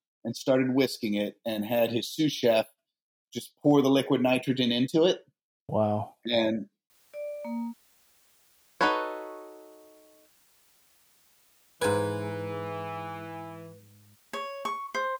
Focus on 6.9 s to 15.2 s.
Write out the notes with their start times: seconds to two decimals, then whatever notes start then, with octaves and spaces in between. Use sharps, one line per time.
7.14 D5
7.45 A#3
8.81 D#4 F#4 A4 B4 C#5
11.82 G#2 E3 B4 G#5
14.33 C#5
14.65 C#6
14.95 C5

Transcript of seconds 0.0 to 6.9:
and started whisking it, and had his sous chef just pour the liquid nitrogen into it. Wow! And